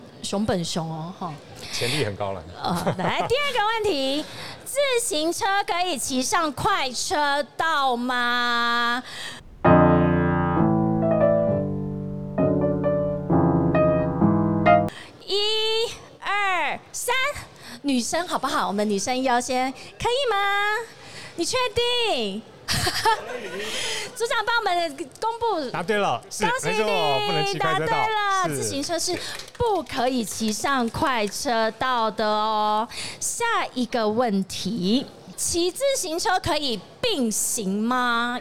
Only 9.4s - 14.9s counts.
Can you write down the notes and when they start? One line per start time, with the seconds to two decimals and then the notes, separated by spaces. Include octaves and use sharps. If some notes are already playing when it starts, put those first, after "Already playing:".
9.65 F2 D3 D#5
10.56 A2 E3
11.02 E5
11.11 D#5
11.20 D5 E5
11.47 G2 D3
12.38 F#2 D3 D#5
12.61 D5
12.84 D5
13.30 F2 C#3 E3
13.75 D#5
14.21 G#2 E3
14.66 D#5 F5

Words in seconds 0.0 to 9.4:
熊本熊哦，哈。潜力很高了。呃，来第二个问题，自行车可以骑上快车道吗？